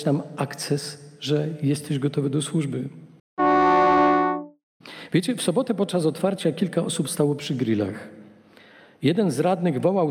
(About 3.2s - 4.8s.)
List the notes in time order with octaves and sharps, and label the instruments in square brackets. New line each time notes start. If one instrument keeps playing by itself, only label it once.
[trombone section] F3 D4 [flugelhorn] F#4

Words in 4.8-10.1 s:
Wiecie, w sobotę podczas otwarcia kilka osób stało przy grillach. Jeden z radnych wołał